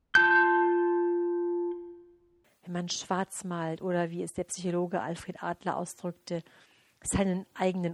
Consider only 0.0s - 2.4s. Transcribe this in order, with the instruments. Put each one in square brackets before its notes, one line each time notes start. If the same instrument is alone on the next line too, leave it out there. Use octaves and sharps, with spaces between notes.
[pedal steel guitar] F4 A5 G6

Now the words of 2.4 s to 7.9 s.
wenn man schwarz malt oder wie es der Psychologe Alfred Adler ausdrückte, seinen eigenen